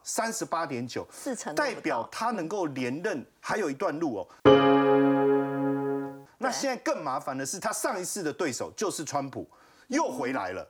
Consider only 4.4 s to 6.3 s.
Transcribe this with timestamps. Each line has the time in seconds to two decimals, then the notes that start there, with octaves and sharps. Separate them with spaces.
4.45 C#3 G#4 C5 D6 F#7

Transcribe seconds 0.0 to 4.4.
三十八点九，四成，代表他能够连任还有一段路哦。